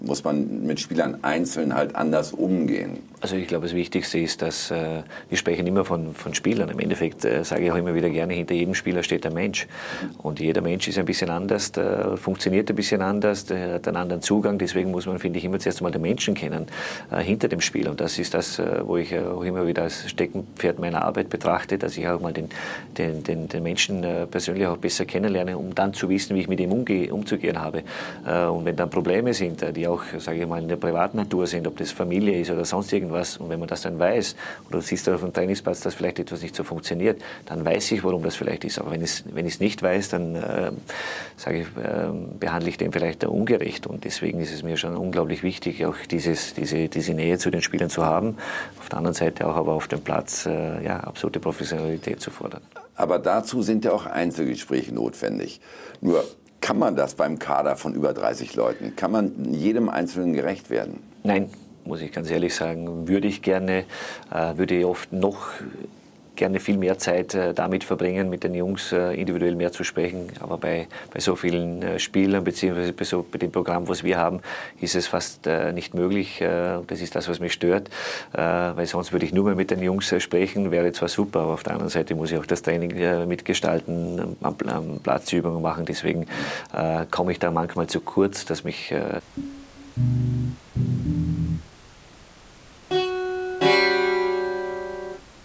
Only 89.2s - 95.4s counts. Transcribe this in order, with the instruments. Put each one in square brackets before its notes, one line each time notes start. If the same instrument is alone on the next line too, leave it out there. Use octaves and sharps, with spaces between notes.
[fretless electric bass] C#4
D2 B2
C2 G2 B2 E3
D#1 E2 D4
[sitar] F#4
G3 C#4 F#4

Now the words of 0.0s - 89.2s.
Muss man mit Spielern einzeln halt anders umgehen? Also ich glaube, das Wichtigste ist, dass äh, wir sprechen immer von, von Spielern. Im Endeffekt äh, sage ich auch immer wieder gerne, hinter jedem Spieler steht ein Mensch. Und jeder Mensch ist ein bisschen anders, äh, funktioniert ein bisschen anders, äh, hat einen anderen Zugang. Deswegen muss man, finde ich, immer zuerst einmal den Menschen kennen äh, hinter dem Spiel. Und das ist das, äh, wo ich auch immer wieder als Steckenpferd meiner Arbeit betrachte, dass ich auch mal den, den, den, den Menschen persönlich auch besser kennenlerne, um dann zu wissen, wie ich mit ihm umgehe, umzugehen habe. Und wenn dann Probleme sind, die auch, sage ich mal, in der Privatnatur sind, ob das Familie ist oder sonst irgendwas. Und wenn man das dann weiß, oder du siehst auf dem Trainingsplatz, dass vielleicht etwas nicht so funktioniert, dann weiß ich, warum das vielleicht ist. Aber wenn ich es wenn nicht weiß, dann äh, ich, äh, behandle ich den vielleicht ungerecht. Und deswegen ist es mir schon unglaublich wichtig, auch dieses, diese, diese Nähe zu den Spielern zu haben. Auf der anderen Seite auch aber auf dem Platz äh, ja, absolute Professionalität zu fordern. Aber dazu sind ja auch Einzelgespräche notwendig. Nur kann man das beim Kader von über 30 Leuten? Kann man jedem Einzelnen gerecht werden? Nein, muss ich ganz ehrlich sagen, würde ich gerne, äh, würde ich oft noch gerne viel mehr Zeit äh, damit verbringen, mit den Jungs äh, individuell mehr zu sprechen. Aber bei, bei so vielen äh, Spielern, beziehungsweise bei, so, bei dem Programm, was wir haben, ist es fast nicht möglich. das ist das, was mich stört, weil sonst würde ich nur mehr mit den Jungs sprechen, wäre zwar super, aber auf der anderen Seite muss ich auch das Training mitgestalten, am, am Platz machen. Deswegen komme ich da manchmal zu kurz, dass mich,